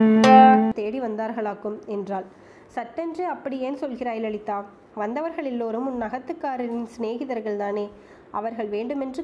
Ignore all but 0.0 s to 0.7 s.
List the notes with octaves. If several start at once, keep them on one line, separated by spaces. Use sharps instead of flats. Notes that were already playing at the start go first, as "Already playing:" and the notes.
Already playing: A3
C4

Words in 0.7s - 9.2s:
தேடி வந்தார்களாக்கும் என்றாள். சட்டென்று அப்படி ஏன் சொல்கிறாய் லலிதா? வந்தவர்கள் எல்லோரும் உன் நகத்துக்காரரின் சிநேகிதர்கள் தானே அவர்கள் வேண்டுமென்று